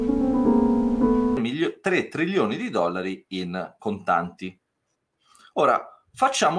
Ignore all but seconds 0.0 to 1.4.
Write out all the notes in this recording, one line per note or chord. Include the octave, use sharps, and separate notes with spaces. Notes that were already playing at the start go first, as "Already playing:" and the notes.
Already playing: A3 B3
C#4
C4
B3
G#3 A#3
A3 B3